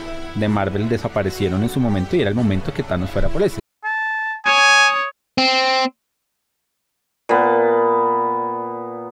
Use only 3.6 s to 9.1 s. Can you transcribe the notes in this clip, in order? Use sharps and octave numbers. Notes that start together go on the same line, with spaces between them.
A5
C#5 G#5 D#6
C4
A#2 B3